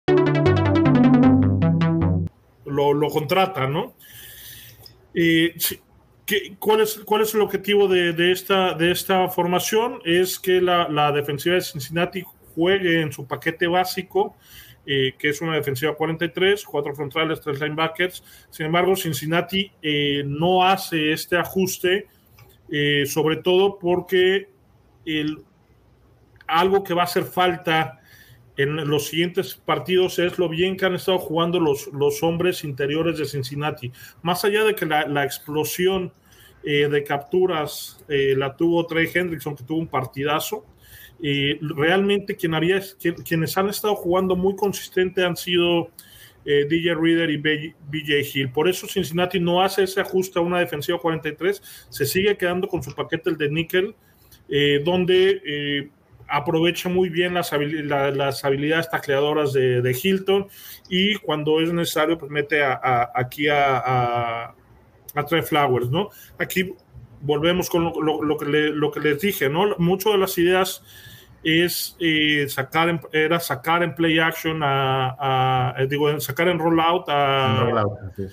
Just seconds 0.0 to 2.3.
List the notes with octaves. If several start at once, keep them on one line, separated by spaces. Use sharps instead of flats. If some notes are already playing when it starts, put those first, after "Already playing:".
D3 F#4
E4
D3 D4
E4
G2 F#4
E4
G2 D4
E4
D3 C4
B3
D3 C4
B3
G2 C4
G2
E3
E3
F#2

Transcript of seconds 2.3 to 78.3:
lo, lo contrata, ¿no? Eh, cuál, es, ¿Cuál es el objetivo de, esta, de esta formación? Es que la, defensiva de Cincinnati juegue en su paquete básico, que es una defensiva 43, cuatro frontales, tres linebackers. Sin embargo, Cincinnati no hace este ajuste, sobre todo porque el, algo que va a hacer falta en los siguientes partidos es lo bien que han estado jugando los, los hombres interiores de Cincinnati. Más allá de que la, explosión eh, de capturas eh, la tuvo Trey Hendrickson, que tuvo un partidazo, eh, realmente quien había, quienes han estado jugando muy consistente han sido DJ Reader y BJ Hill. Por eso Cincinnati no hace ese ajuste a una defensiva 43, se sigue quedando con su paquete el de níquel eh, donde eh, aprovecha muy bien las, habilidades tacleadoras de, Hilton y cuando es necesario, pues mete aquí a, a, Trey Flowers, ¿no? Aquí volvemos con lo, que, lo que les dije, ¿no? Muchas de las ideas es eh, sacar era sacar en play action a, digo sacar en rollout a,